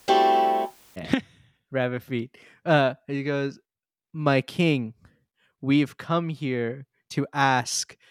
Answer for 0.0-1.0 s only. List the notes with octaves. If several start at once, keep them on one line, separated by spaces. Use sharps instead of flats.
G3 A3 C4 E4 F#4 G4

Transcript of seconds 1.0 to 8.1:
Yeah. Rabbit feet. Uh, he goes, "My king, we've come here to ask